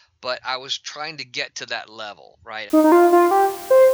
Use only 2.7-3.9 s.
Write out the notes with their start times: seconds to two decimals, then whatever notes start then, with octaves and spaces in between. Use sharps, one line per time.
2.73 D#4
2.84 D#4
2.92 F4
3.12 F4
3.31 G4
3.70 C5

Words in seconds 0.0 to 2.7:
but I was trying to get to that level, right?